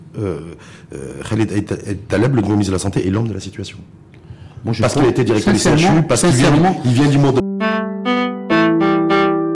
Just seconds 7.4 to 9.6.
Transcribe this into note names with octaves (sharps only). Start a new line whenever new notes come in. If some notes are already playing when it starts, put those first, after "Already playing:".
Already playing: G3
A3
B3
E3 A3
G3
G3